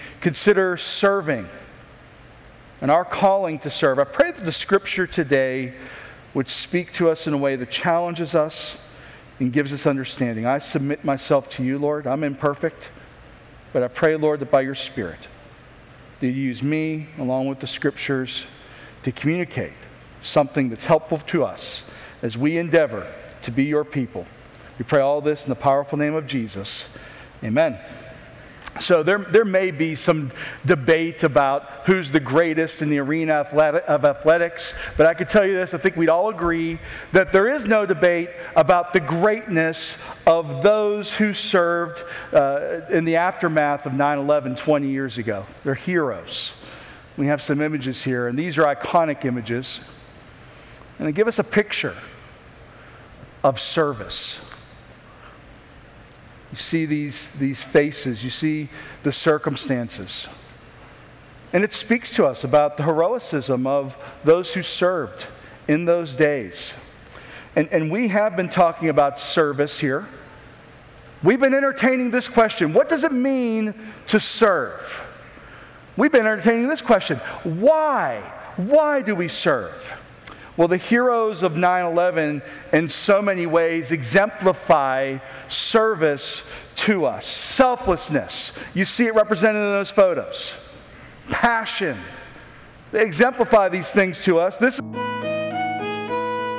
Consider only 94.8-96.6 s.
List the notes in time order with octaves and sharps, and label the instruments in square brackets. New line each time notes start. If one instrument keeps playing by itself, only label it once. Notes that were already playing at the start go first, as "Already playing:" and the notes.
Already playing: [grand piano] A2 E3 D#4
[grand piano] B3 [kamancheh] B4
[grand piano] E3 [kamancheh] D#5
[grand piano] D#4 [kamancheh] F#5
[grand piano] A2 [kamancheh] G#4
[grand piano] E4 [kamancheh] B4
[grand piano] A3